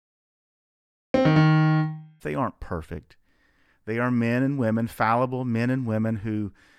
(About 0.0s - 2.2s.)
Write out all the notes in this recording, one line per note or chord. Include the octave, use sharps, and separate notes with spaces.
C4
D#3
D#3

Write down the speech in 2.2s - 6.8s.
they aren't perfect. They are men and women, fallible men and women who